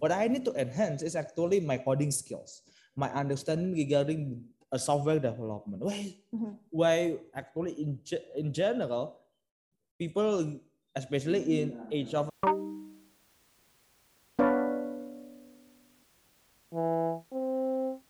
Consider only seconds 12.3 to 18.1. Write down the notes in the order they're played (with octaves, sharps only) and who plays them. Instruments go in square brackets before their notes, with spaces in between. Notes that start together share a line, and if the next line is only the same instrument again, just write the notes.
[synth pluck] G3 D#4
[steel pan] B3 D4 B4 C#5 D5 F5
[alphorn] E3
C4